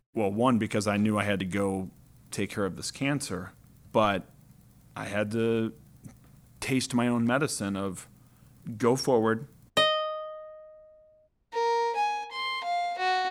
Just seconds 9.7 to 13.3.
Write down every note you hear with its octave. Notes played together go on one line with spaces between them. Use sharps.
D#5
A#4
G#5
C6
F5
F#4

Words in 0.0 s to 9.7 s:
Well, one, because I knew I had to go take care of this cancer, but I had to taste my own medicine of go forward,